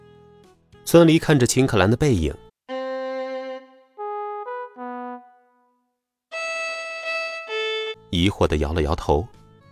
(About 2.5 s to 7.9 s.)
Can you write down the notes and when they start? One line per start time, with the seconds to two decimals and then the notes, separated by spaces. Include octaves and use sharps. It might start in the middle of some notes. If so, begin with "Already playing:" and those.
2.68 C4
3.99 G#4
4.45 B4
4.77 B3
6.33 E5
7.05 E5
7.48 A4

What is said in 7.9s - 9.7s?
疑惑地摇了摇头